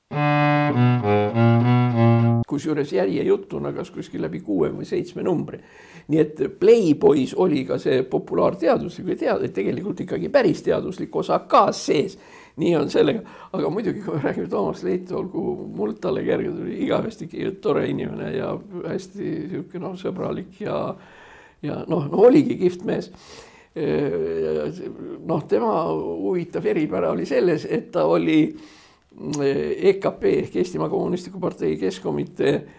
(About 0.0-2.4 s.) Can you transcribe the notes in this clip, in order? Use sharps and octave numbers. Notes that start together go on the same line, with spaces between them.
D3
B2
G#2
A#2
B2
A#2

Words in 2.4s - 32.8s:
kusjuures järjejutuna kas kuskil läbi kuue või seitsme numbri. nii et Playboy's oli ka see populaarteaduslik või tead-, tegelikult ikkagi päris teaduslik osa ka sees nii on sellega, aga muidugi, kui me räägime Toomas Leito, olgu muld talle kerge, igavesti tore inimene ja hästi sihuke noh, sõbralik ja ja noh, no oligi kihvt mees noh, tema huvitav eripära oli selles, et ta oli EKP ehk Eestimaa Kommunistliku Partei Keskkomitee